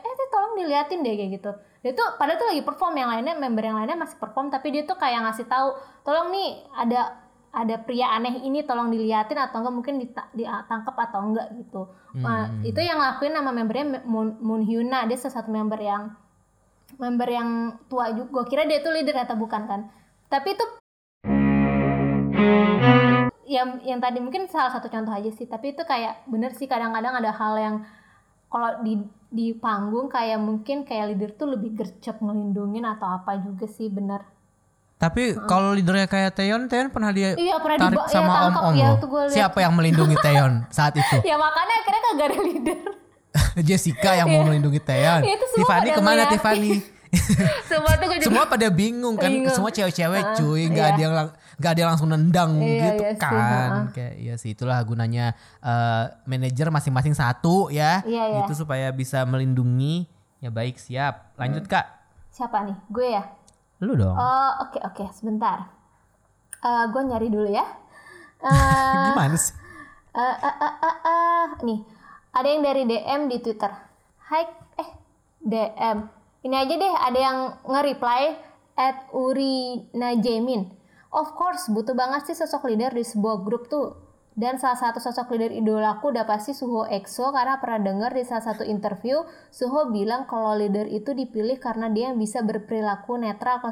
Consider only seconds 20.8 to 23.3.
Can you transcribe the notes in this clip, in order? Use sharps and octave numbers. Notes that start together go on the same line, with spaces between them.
C#2 C#3
F#3 G#3
C3 B3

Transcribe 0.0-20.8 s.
eh tuh tolong diliatin deh kayak gitu. Dia tuh padahal tuh lagi perform yang lainnya member yang lainnya masih perform tapi dia tuh kayak ngasih tahu tolong nih ada ada pria aneh ini tolong diliatin atau enggak mungkin dita- ditangkap atau enggak gitu. Nah, itu yang lakuin nama membernya Moon, Moon Hyuna. Dia salah satu member yang member yang tua juga. Gue kira dia tuh leader atau bukan kan. Tapi itu